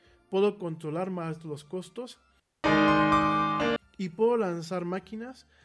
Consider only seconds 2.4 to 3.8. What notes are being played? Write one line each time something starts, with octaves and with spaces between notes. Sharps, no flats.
D#3 G#3 D#4 D5
C6
D6
A#3 D4